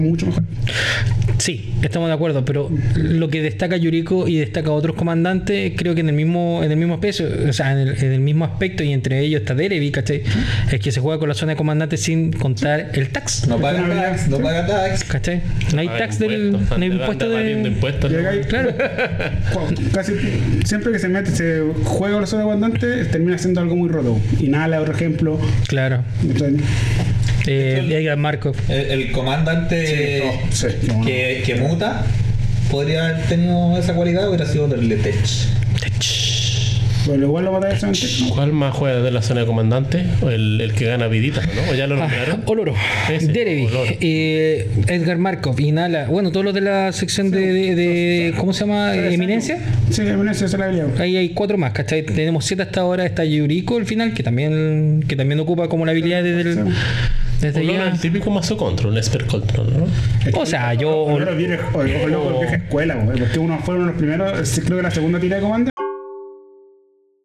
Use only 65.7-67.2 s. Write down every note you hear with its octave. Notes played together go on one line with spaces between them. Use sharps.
D4 G4 C5 A5 C#6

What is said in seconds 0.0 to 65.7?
mucho mejores. Sí, estamos de acuerdo, pero lo que destaca Yuriko y destaca a otros comandantes, creo que en el mismo, en el mismo peso, o sea, en el, en el mismo aspecto, y entre ellos está Derevi, ¿cachai? Es que se juega con la zona de comandante sin contar el tax. No paga tax, no paga tax. ¿Cachai? No hay tax del. No hay impuesto de. impuestos, ¿no? Claro. Casi siempre que se mete, se juega con la zona comandante, termina siendo algo muy roto. Inhala, otro ejemplo. Claro. Entonces, Eh, Edgar Markov. El, el comandante Sí, sí, que, que muta podría haber tenido esa cualidad, hubiera sido Lerletech. Bueno, igual lo matáis solamente. No. ¿Cuál más juega de la zona de comandante? ¿O el, el que gana viditas, ¿no? ¿O ya lo Ah, nombraron? Oloro, Derevi, eh, Edgar Markov, Inhala, bueno, todos los de la sección de, de- de- ¿cómo se llama? Eminencia. Sí, eminencia se la habilidad. Ahí hay cuatro más, ¿cachai? Tenemos siete hasta ahora, está Yuriko al final, que también, que también ocupa como la habilidad desde el, desde ya. el típico mazo control, un expert control, ¿no? O sea, yo- Oloro vieja escuela, porque uno fue uno de los primeros, creo que la segunda tira de comando